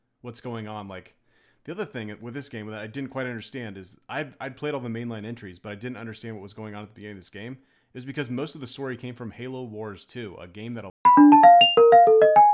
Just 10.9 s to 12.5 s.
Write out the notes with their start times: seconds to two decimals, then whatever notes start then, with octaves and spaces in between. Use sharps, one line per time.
11.05 B5
11.17 D4
11.32 A5
11.43 F5
11.61 F7
11.77 A#4
11.92 F5
12.07 A4
12.22 D#5
12.36 G#5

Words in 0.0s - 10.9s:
what's going on. Like the other thing with this game that I didn't quite understand is I'd, I'd played all the mainline entries, but I didn't understand what was going on at the beginning of this game. Is because most of the story came from Halo Wars 2, a game that a